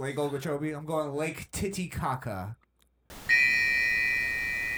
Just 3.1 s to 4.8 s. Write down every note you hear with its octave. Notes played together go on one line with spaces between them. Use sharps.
A#6 B6 D7 D#7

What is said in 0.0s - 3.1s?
Lake Okeechobee. I'm going Lake Titicaca.